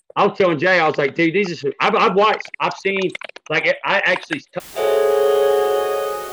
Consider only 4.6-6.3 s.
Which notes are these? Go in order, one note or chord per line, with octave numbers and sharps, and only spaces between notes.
F#4 G#4 A4 C5 C#5 D#5 E5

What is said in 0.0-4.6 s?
I was telling Jay. I was like, dude, these are. I've, I've watched. I've seen. Like I actually.